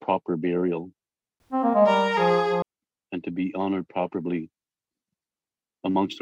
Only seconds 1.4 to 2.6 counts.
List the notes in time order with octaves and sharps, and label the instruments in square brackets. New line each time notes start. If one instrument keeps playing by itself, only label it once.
[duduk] C4
A#3
G#3
[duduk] G3 [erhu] A#4
[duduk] F3 [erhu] G#4
[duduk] F3